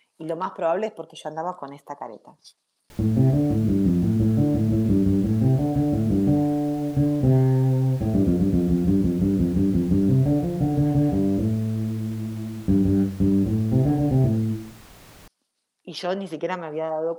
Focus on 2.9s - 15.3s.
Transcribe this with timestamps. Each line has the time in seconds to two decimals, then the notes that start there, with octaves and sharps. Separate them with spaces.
2.99 A2
3.16 C3
3.33 D3
3.50 A2
3.68 G2
3.85 F2
4.02 A2
4.20 A2
4.37 D3
4.54 A2
4.72 A2
4.89 G2
5.06 G2
5.24 A2
5.41 C3
5.59 D3
5.76 D3
5.93 A2
6.10 G2
6.27 D3
6.97 D3
7.23 C3
8.01 A2
8.14 G2
8.27 F2
8.40 G2
8.53 F2
8.70 F2
8.87 G2
9.04 F2
9.22 G2
9.39 F2
9.56 G2
9.74 F2
9.91 G2
10.08 C3
10.26 D3
10.43 F3
10.61 D3
10.77 D3
10.95 D3
11.12 G2
11.38 A2
12.68 G2
12.85 G2
13.20 G2
13.46 A2
13.72 C3
13.85 D3
13.98 D3
14.11 C3
14.24 A2